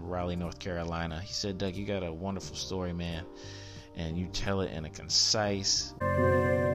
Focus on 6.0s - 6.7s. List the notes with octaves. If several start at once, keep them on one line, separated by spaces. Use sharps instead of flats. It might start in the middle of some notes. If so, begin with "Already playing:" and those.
Already playing: F#1 C5 D5
B2